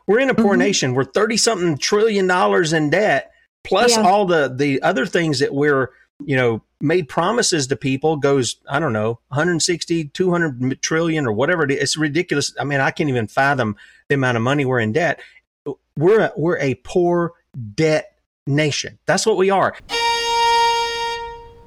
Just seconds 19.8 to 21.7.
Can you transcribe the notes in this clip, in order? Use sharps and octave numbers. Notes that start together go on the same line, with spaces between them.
A#4 A#5